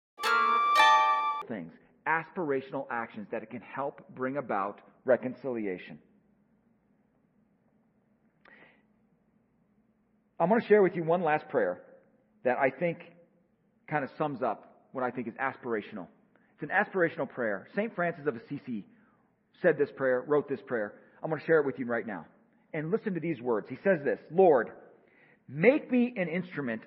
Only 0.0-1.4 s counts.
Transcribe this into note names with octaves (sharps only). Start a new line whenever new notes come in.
A3 A#3 D6 F6
D#5 G5 A5